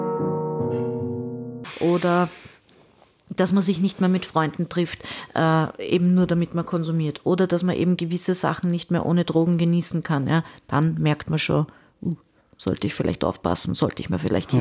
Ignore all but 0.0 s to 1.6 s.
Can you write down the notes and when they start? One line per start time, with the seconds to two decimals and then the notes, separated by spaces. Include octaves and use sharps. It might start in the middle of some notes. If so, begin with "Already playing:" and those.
Already playing: D#3 F#3 A#3
0.17 D#3 F#3 A#3
0.59 B2 A#3
1.00 B2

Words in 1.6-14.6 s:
oder dass man sich nicht mehr mit Freunden trifft, äh, eben nur damit man konsumiert, oder dass man eben gewisse Sachen nicht mehr ohne Drogen genießen kann, ja, dann merkt man schon, uh, sollte ich vielleicht aufpassen, sollte ich mir vielleicht ja.